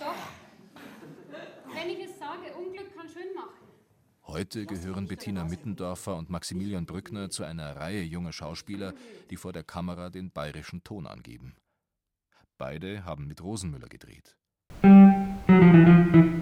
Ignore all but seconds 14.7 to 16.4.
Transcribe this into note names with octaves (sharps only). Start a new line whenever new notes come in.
G3
F#3
F3
E3
F3
E3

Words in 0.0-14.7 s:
Doch. Wenn ich es sage, Unglück kann schön machen. Heute gehören Bettina Mittendorfer und Maximilian Brückner zu einer Reihe junger Schauspieler, die vor der Kamera den bayerischen Ton angeben. Beide haben mit Rosenmüller gedreht.